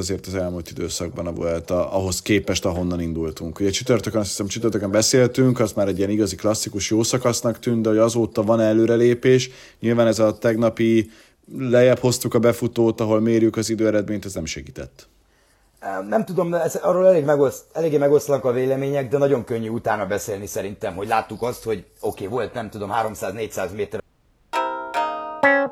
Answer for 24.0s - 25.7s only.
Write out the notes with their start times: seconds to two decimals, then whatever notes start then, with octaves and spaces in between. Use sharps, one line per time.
24.53 C3 E4 A#4
24.94 C#3 A#3 D#4
25.43 C4 C#4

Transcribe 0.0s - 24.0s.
azért az elmúlt időszakban a Vuelta ahhoz képest, ahonnan indultunk? Ugye csütörtökön, azt hiszem csütörtökön beszéltünk, az már egy ilyen igazi klasszikus jó szakasznak tűnt, de hogy azóta van előrelépés. Nyilván ez a tegnapi lejjebb hoztuk a befutót, ahol mérjük az időeredményt, ez nem segített. Nem tudom, ez, arról elég megoszt, eléggé megoszlanak a vélemények, de nagyon könnyű utána beszélni szerintem, hogy láttuk azt, hogy oké, okay, volt nem tudom 300-400 méter,